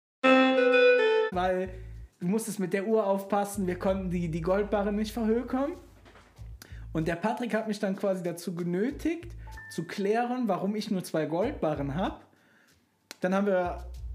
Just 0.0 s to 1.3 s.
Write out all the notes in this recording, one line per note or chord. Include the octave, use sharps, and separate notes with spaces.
C4
B4
B4
A4